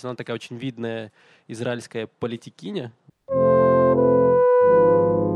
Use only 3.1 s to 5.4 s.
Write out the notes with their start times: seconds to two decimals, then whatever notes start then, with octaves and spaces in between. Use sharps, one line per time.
3.31 F2 C3 F3 A3 C4 C5
3.96 B4
4.61 G#1 G#2 F3